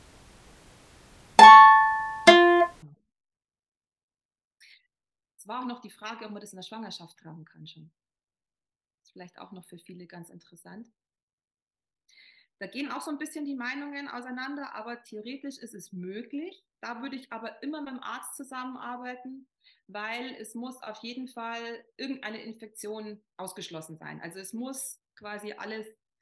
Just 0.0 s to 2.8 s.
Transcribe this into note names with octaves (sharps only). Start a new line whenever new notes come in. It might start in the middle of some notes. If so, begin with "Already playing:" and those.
A5 C#6
F4